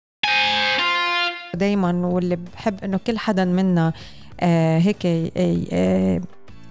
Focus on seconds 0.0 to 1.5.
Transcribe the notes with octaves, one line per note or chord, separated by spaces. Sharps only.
C5 G#5
F4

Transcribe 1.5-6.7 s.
دائما واللي بحب إنه كل حدا منا آه هيك آه